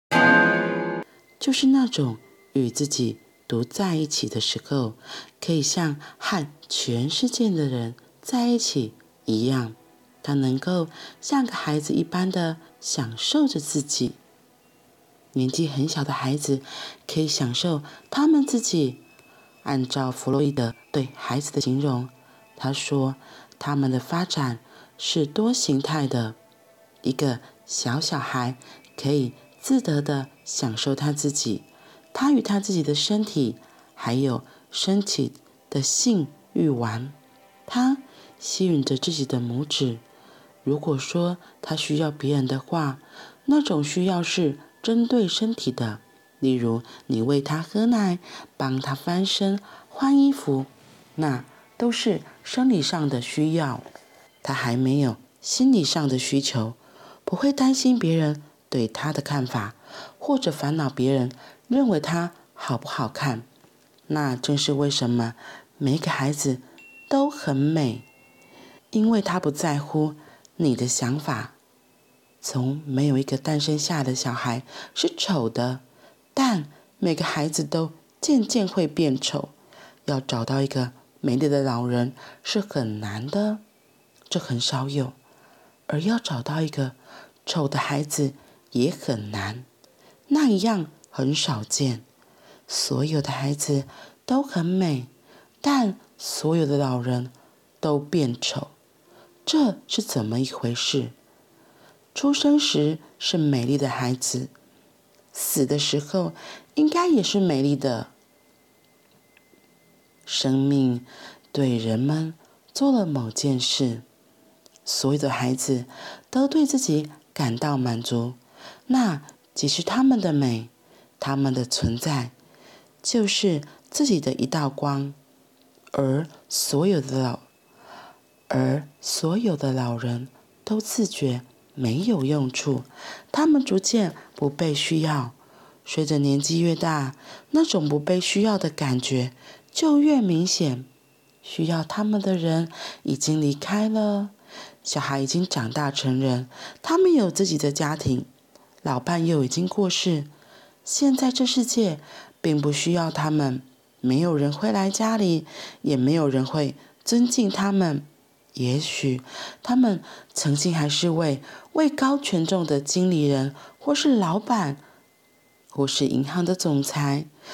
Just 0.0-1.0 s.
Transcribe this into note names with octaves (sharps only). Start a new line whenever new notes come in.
E3 F3 G#3 B3 C#4 F4